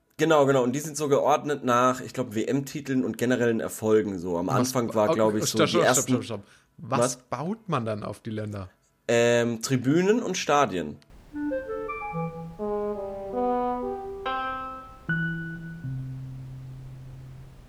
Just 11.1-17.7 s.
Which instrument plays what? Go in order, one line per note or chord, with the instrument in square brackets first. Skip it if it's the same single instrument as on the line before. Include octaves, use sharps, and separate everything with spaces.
[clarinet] D4
C5
A4
D6
G#5
E3
[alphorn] G#3
G3
B3
G4
[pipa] C4
[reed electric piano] E3 F#6
C3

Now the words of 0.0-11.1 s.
Genau, genau. Und die sind so geordnet nach, ich glaube, WM-Titeln und generellen Erfolgen. So am Anfang war, glaube ich, so stopp, die stopp, ersten stopp, stopp, stopp. Was, Was? baut man dann auf die Länder? Ähm, Tribünen und Stadien.